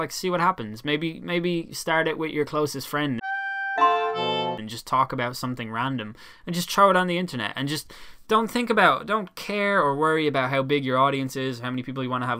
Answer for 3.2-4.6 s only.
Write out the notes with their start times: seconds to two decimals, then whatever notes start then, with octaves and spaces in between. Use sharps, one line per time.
3.22 G5
3.78 F4 A4 F5 G5 A5 C6
4.14 B2 F3 A4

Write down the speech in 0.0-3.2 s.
like see what happens. Maybe maybe start it with your closest friend